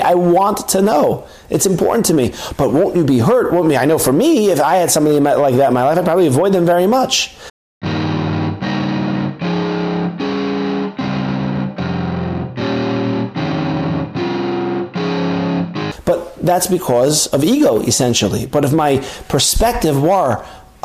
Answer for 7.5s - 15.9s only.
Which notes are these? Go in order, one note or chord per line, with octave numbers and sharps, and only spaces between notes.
G2 D#3 G3 A#3
C#3 G3 A#3 D#4
F3 G#3 D#4 G#4
G3 C#4 G#4
C#3 G3 C4
F2 C3 G3
A#2 G3 C#4
F2 C3 D#3 G#3 C#4
C3 G3 C4 F4
F3 G#3 C#4 G#4
D#3 G#3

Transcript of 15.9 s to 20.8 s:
But that's because of ego, essentially. But if my perspective were,